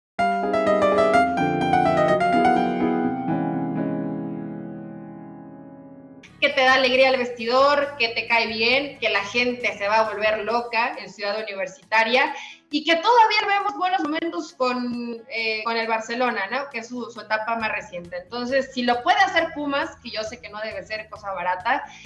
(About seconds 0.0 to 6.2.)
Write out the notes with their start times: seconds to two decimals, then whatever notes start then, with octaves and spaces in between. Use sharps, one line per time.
0.18 G3 F5
0.42 C4 D#4 G#4
0.53 E5
0.66 G3 D#5
0.82 D5
0.89 C4 D#4 G#4
0.98 E5
1.14 F2 F5
1.37 D3 F3 G5
1.61 F2 G5
1.73 F#5
1.85 D3 F3 E5
1.97 D#5
2.08 F#3 D#5
2.20 F5
2.33 B3 E4 G#4 F5
2.45 F#5
2.56 F#3 G5
2.80 B3 E4 G#4
3.04 C3
3.28 E3 G#3 C#4
3.52 C3
3.75 E3 G#3 C#4